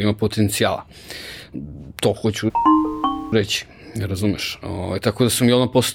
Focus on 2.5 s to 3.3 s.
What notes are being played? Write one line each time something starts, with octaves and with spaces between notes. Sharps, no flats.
A#5
D#4 C6
A4
C#4 C#6